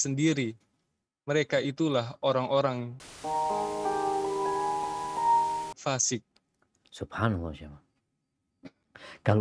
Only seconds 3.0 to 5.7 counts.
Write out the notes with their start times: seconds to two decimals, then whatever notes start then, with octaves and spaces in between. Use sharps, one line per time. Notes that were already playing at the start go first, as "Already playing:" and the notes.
3.24 D#3
3.50 G#3
3.85 G4
4.24 B5
4.45 G#5
4.83 B5
5.17 A#5